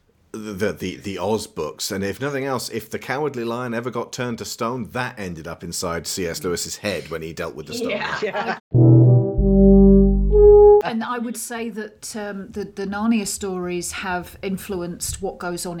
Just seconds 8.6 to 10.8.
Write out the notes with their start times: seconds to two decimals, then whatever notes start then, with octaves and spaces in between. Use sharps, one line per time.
8.74 E2 B2 D3 E4
9.04 G3
9.38 G1 G3
10.34 G#4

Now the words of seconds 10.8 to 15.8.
and I would say that um, the, the Narnia stories have influenced what goes on